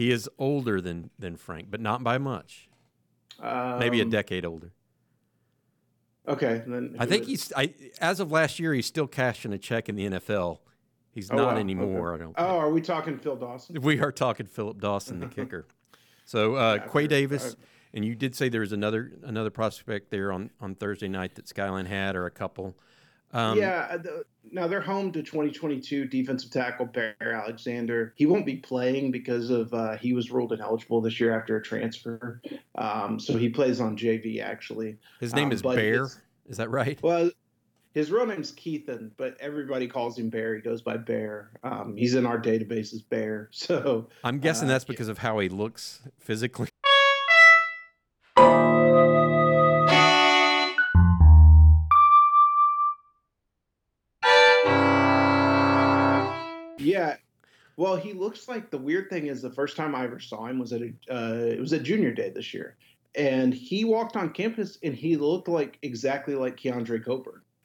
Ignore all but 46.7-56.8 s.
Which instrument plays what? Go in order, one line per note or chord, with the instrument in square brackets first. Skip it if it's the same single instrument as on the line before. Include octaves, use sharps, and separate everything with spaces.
[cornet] C#5
E5
[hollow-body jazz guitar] D#2 A#2 B5 [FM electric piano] C5 [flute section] E5 D#6
[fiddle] D4 F#4
[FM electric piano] F#6
F2
D#2
D6
[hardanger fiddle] B4 D5 [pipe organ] G5 A5 F6
[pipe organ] G2 C3 C#4 [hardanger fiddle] E4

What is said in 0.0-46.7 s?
He is older than than Frank, but not by much. Um, Maybe a decade older. Okay, then I think he's. I, as of last year, he's still cashing a check in the NFL. He's oh, not wow. anymore. Okay. I don't. Oh, think. are we talking Phil Dawson? We are talking Philip Dawson, the kicker. So uh, yeah, Quay Davis, and you did say there was another another prospect there on on Thursday night that Skyline had, or a couple. Um, yeah, uh, the, now they're home to 2022 defensive tackle Bear Alexander. He won't be playing because of uh, he was ruled ineligible this year after a transfer. Um, so he plays on JV actually. His name um, is Bear. Is that right? Well, his real name's Keithian, but everybody calls him Bear. He goes by Bear. Um, he's in our database as Bear. So I'm guessing uh, that's because of how he looks physically.